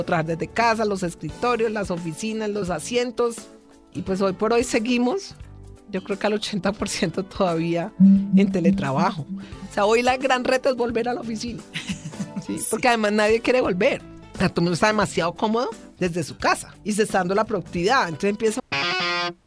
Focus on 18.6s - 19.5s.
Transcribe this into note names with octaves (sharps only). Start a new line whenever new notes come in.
C#3
F3
F#4
F3